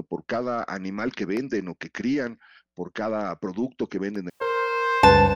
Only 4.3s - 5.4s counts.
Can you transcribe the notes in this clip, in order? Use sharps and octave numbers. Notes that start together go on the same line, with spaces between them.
A#4 C5
C#2 F#2 G3 B4 A5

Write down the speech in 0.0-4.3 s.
por cada animal que venden o que crían, por cada producto que venden